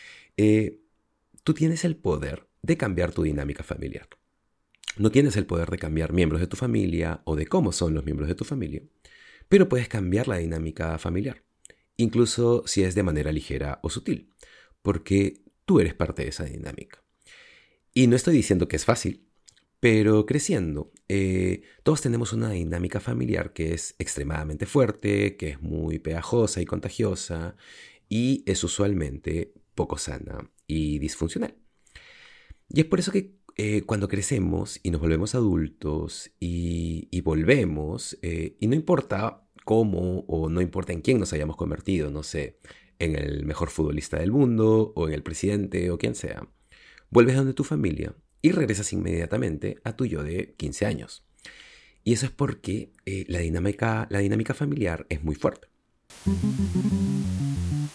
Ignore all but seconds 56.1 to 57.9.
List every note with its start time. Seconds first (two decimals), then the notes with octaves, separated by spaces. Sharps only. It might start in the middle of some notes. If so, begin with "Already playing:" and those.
56.26 F2 G3
56.42 C3 G#3
56.58 F2 G3
56.75 C3 F#3
56.84 G#3
56.91 F#2 G3
57.07 C#3
57.24 F#2
57.40 C#3
57.56 F2
57.71 D3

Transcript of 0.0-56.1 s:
Eh, tú tienes el poder de cambiar tu dinámica familiar. No tienes el poder de cambiar miembros de tu familia o de cómo son los miembros de tu familia, pero puedes cambiar la dinámica familiar, incluso si es de manera ligera o sutil, porque tú eres parte de esa dinámica. Y no estoy diciendo que es fácil, pero creciendo, eh, todos tenemos una dinámica familiar que es extremadamente fuerte, que es muy pegajosa y contagiosa, y es usualmente poco sana y disfuncional. Y es por eso que eh, cuando crecemos y nos volvemos adultos y, volvemos, eh, y no importa cómo o no importa en quién nos hayamos convertido, no sé, en el mejor futbolista del mundo o en el presidente o quien sea, vuelves donde tu familia y regresas inmediatamente a tu yo de 15 años. Y eso es porque eh, la, dinámica, la dinámica familiar es muy fuerte.